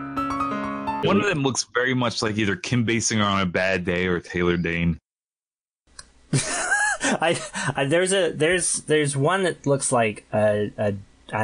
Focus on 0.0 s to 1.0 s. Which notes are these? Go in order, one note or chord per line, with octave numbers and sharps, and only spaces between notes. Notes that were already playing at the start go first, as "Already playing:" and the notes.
Already playing: C#2 C#3 E6 F#6
C#4 E6
C#6
D#6
G#3
C#6
A5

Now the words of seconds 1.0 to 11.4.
it. one We- of them looks very much like either Kim Basinger on a bad day or Taylor Dayne. I, I there's a there's there's one that looks like a, a I